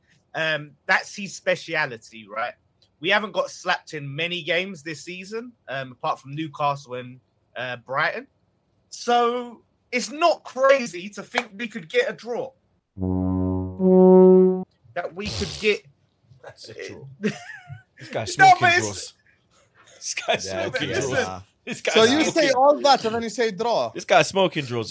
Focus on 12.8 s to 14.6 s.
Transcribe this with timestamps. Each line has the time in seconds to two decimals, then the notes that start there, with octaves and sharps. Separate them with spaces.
12.98 F#2
13.80 F#3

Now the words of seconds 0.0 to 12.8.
Um, that's his speciality, right? We haven't got slapped in many games this season, um, apart from Newcastle and uh, Brighton. So it's not crazy to think we could get a draw.